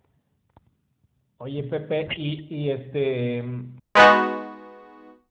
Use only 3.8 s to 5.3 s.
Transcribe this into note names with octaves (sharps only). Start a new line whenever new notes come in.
G#3 B3 D#4 F#4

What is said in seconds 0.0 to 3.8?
Oye, Pepe, y, y este,